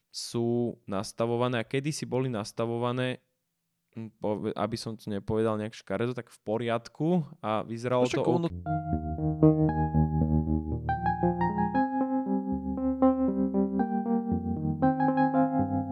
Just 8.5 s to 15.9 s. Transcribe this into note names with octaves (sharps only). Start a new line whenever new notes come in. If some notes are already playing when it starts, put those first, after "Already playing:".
Already playing: F2
D#3 F5
D#2
D#3
D#3
D#2 G#5
D#2
D#2
D#2
A#2
G5
F3
G#5
F3
A#5
G#3
G#5
C4 G#5
C4
G3
D2
C4
C4
G3
G3
A#3 G5
A#3
F2
D#3
C4 G5
G#5
C4
G#5
C4 F5
G2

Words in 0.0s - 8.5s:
sú nastavované a kedysi boli nastavované aby som to nepovedal nejak škaredo, tak v poriadku a vyzeralo No to OK.